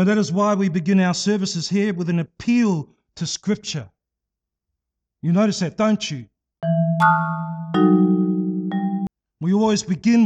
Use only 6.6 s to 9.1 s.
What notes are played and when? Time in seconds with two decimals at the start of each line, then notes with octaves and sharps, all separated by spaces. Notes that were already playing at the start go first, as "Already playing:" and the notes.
6.63 E3 F3
7.00 A5 C#6 D#6 F6 F#6
7.74 F#3 G3 D#4 F#4 A4
8.72 G3